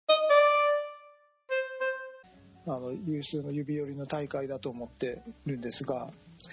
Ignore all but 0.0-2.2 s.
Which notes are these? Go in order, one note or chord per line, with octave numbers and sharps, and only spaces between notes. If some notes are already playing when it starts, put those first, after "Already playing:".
D#5
D5
C5
C5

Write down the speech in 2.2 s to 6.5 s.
あの、有数の指折りの大会だと思ってるんですが、